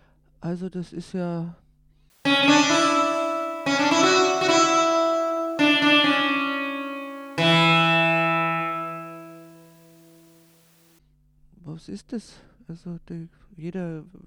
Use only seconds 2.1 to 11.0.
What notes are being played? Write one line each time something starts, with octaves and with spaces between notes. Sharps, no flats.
C#4
C#4
D4
E4
C#4
D4
E4
F#4
F#4
E4
D4
D4
C#4
E3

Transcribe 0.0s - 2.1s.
also das ist ja,